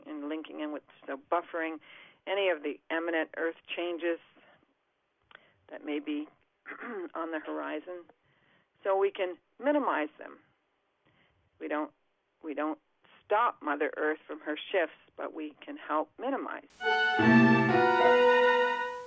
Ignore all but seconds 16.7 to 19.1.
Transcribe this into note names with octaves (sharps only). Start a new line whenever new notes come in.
A4 F#5
A2 C3 A#3 G4 A5
F4 F#4 B4 A#5
B3 F5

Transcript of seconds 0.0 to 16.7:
and linking in with so buffering any of the eminent Earth changes that may be on the horizon, so we can minimize them. We don't we don't stop Mother Earth from her shifts, but we can help minimize.